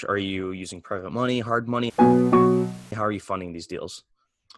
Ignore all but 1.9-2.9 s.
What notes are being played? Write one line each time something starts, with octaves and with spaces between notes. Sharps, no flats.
B2 F#3 B3 G#5
B2 F#3 C#6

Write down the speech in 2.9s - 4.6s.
How are you funding these deals?